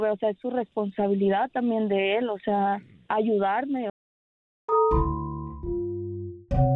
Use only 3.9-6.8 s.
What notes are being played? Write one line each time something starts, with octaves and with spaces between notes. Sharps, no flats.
A4 A#5 D#6
D2 D3 E4 B5 C6
G2 F4
C3 C#5 F#5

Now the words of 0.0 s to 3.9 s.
ve, o sea, es su responsabilidad también de él, o sea, ayudarme